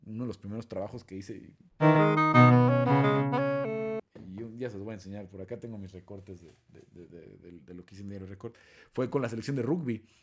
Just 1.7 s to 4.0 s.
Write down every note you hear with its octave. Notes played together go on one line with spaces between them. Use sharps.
D#3 E3
G#3
D#4
B2 D#4
B3
C#4
C#3 B3
G#3
B3
C#4
A3